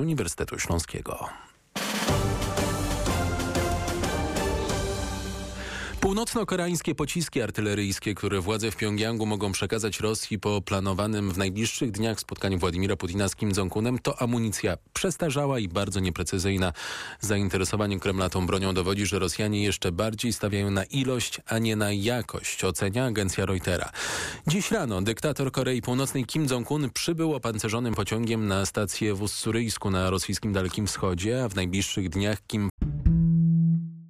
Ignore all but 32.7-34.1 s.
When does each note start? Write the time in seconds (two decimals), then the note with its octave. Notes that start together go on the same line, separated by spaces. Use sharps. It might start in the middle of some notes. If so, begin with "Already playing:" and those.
32.82 D3
33.06 E3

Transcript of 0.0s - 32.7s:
Uniwersytetu Śląskiego. Północno-koreańskie pociski artyleryjskie, które władze w Pjongjangu mogą przekazać Rosji po planowanym w najbliższych dniach spotkaniu Władimira Putina z Kim Jong-unem, to amunicja przestarzała i bardzo nieprecyzyjna. Zainteresowanie Kremla tą bronią dowodzi, że Rosjanie jeszcze bardziej stawiają na ilość, a nie na jakość, ocenia agencja Reutera. Dziś rano dyktator Korei Północnej Kim Jong-un przybył opancerzonym pociągiem na stację w Ussuryjsku na rosyjskim Dalekim Wschodzie, a w najbliższych dniach Kim